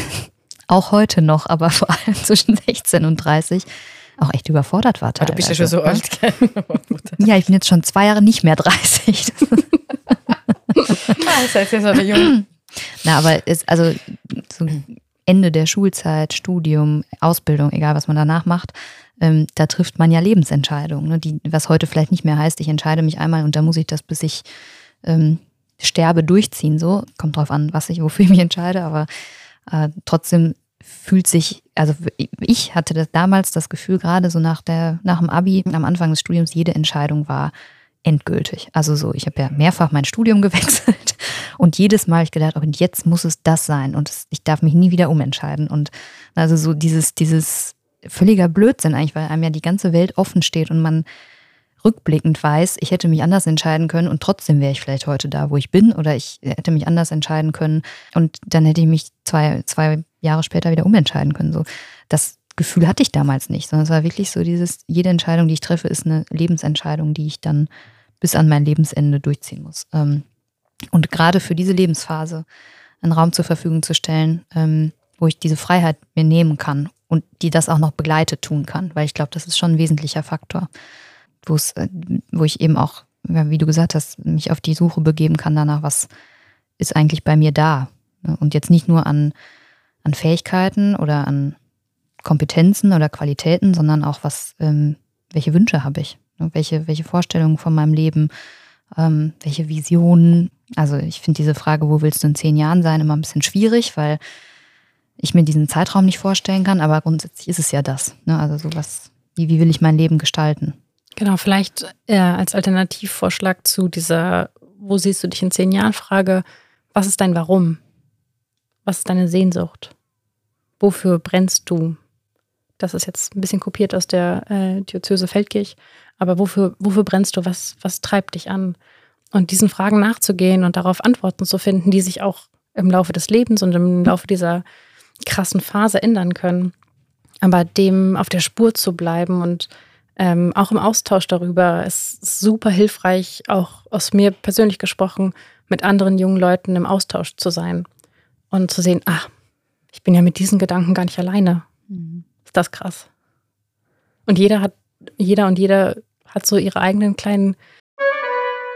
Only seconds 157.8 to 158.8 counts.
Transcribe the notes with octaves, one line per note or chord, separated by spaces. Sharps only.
C#5
D5
B4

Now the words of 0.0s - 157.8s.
auch heute noch, aber vor allem zwischen 16 und 30 auch echt überfordert war. Teilweise. du bist ja schon so ne? alt. ja, ich bin jetzt schon zwei Jahre nicht mehr 30. das heißt jetzt aber jung. Na, aber ist also so Ende der Schulzeit, Studium, Ausbildung, egal was man danach macht, ähm, da trifft man ja Lebensentscheidungen, ne, die, was heute vielleicht nicht mehr heißt, ich entscheide mich einmal und da muss ich das, bis ich ähm, sterbe, durchziehen. So kommt drauf an, was ich, wofür ich mich entscheide, aber äh, trotzdem fühlt sich, also ich hatte das damals das Gefühl, gerade so nach der, nach dem Abi, am Anfang des Studiums, jede Entscheidung war endgültig. Also so, ich habe ja mehrfach mein Studium gewechselt und jedes Mal habe ich gedacht, und jetzt muss es das sein und ich darf mich nie wieder umentscheiden. Und also so dieses, dieses völliger Blödsinn eigentlich, weil einem ja die ganze Welt offen steht und man rückblickend weiß, ich hätte mich anders entscheiden können und trotzdem wäre ich vielleicht heute da, wo ich bin oder ich hätte mich anders entscheiden können und dann hätte ich mich zwei, zwei Jahre später wieder umentscheiden können. So, das Gefühl hatte ich damals nicht, sondern es war wirklich so dieses, jede Entscheidung, die ich treffe, ist eine Lebensentscheidung, die ich dann bis an mein Lebensende durchziehen muss. Ähm, und gerade für diese Lebensphase einen Raum zur Verfügung zu stellen, ähm, wo ich diese Freiheit mir nehmen kann, und die das auch noch begleitet tun kann, weil ich glaube, das ist schon ein wesentlicher Faktor, wo es, äh, wo ich eben auch, wie du gesagt hast, mich auf die Suche begeben kann danach, was ist eigentlich bei mir da. Ne? Und jetzt nicht nur an, an Fähigkeiten oder an Kompetenzen oder Qualitäten, sondern auch was, ähm, welche Wünsche habe ich, ne? welche, welche Vorstellungen von meinem Leben, ähm, welche Visionen. Also ich finde diese Frage, wo willst du in zehn Jahren sein, immer ein bisschen schwierig, weil ich mir diesen Zeitraum nicht vorstellen kann, aber grundsätzlich ist es ja das. Ne? Also sowas, wie, wie will ich mein Leben gestalten? Genau, vielleicht äh, als Alternativvorschlag zu dieser, wo siehst du dich in zehn Jahren Frage, was ist dein Warum? Was ist deine Sehnsucht? Wofür brennst du? Das ist jetzt ein bisschen kopiert aus der äh, Diözese Feldkirch, aber wofür, wofür brennst du? Was, was treibt dich an? Und diesen Fragen nachzugehen und darauf Antworten zu finden, die sich auch im Laufe des Lebens und im Laufe dieser krassen Phase ändern können. Aber dem auf der Spur zu bleiben und ähm, auch im Austausch darüber ist super hilfreich, auch aus mir persönlich gesprochen, mit anderen jungen Leuten im Austausch zu sein und zu sehen, ach, ich bin ja mit diesen Gedanken gar nicht alleine. Mhm. Ist das krass. Und jeder hat, jeder und jeder hat so ihre eigenen kleinen